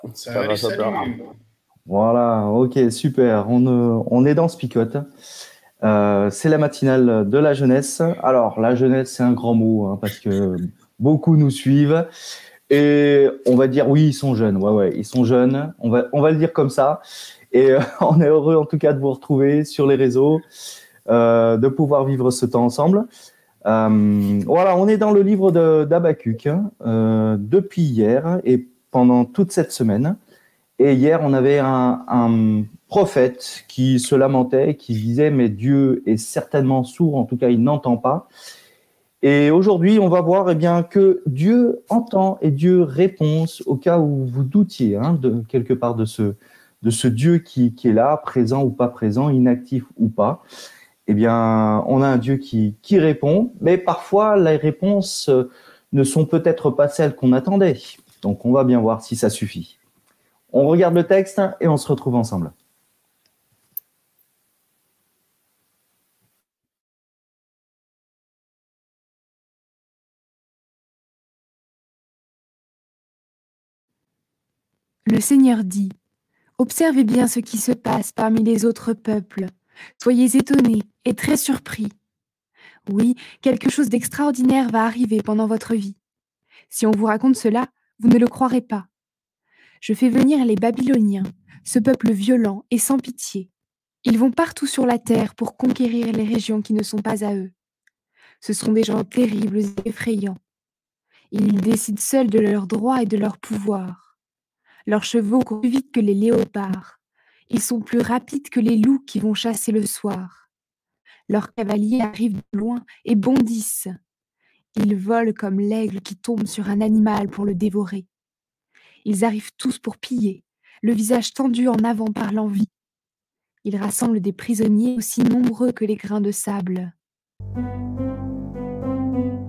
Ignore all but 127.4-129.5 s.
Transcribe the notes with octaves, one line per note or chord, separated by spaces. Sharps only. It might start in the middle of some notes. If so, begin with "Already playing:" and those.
Already playing: G1 G2
B3
C4
B3
C4
B3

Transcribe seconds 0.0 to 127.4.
Ça, va, ça va. Voilà, ok, super. On, euh, on est dans Spicote. Euh, c'est la matinale de la jeunesse. Alors, la jeunesse, c'est un grand mot hein, parce que beaucoup nous suivent et on va dire oui, ils sont jeunes. Ouais, ouais, ils sont jeunes. On va, on va le dire comme ça. Et euh, on est heureux en tout cas de vous retrouver sur les réseaux, euh, de pouvoir vivre ce temps ensemble. Voilà, on est dans le livre d'Abacuc hein, euh, depuis hier et pendant toute cette semaine. Et hier, on avait un prophète qui se lamentait, qui disait mais Dieu est certainement sourd, en tout cas il n'entend pas. Et aujourd'hui, on va voir eh bien que Dieu entend et Dieu répond au cas où vous doutiez hein, de quelque part de ce de ce Dieu qui, qui est là, présent ou pas présent, inactif ou pas. Eh bien, on a un Dieu qui, qui répond, mais parfois les réponses ne sont peut-être pas celles qu'on attendait. Donc, on va bien voir si ça suffit. On regarde le texte et on se retrouve ensemble. Le Seigneur dit, Observez bien ce qui se passe parmi les autres peuples. Soyez étonnés et très surpris. Oui, quelque chose d'extraordinaire va arriver pendant votre vie. Si on vous raconte cela, vous ne le croirez pas. Je fais venir les Babyloniens, ce peuple violent et sans pitié. Ils vont partout sur la terre pour conquérir les régions qui ne sont pas à eux. Ce sont des gens terribles et effrayants. Ils décident seuls de leurs droits et de leur pouvoir. Leurs chevaux courent plus vite que les léopards. Ils sont plus rapides que les loups qui vont chasser le soir. Leurs cavaliers arrivent de loin et bondissent. Ils volent comme l'aigle qui tombe sur un animal pour le dévorer. Ils arrivent tous pour piller, le visage tendu en avant par l'envie. Ils rassemblent des prisonniers aussi nombreux que les grains de sable.